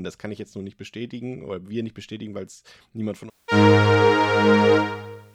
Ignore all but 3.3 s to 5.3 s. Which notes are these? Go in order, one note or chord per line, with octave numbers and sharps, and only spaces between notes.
G#2 A#4